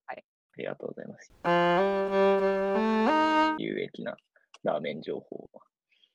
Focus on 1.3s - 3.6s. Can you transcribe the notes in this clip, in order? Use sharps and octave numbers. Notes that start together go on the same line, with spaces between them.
F3
G3
G3
G3
A3
D#4